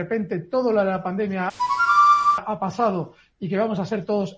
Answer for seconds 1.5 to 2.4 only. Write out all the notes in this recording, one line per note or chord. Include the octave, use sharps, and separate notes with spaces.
B5
C#6
F6
D6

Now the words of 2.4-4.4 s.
ha pasado y que vamos a ser todos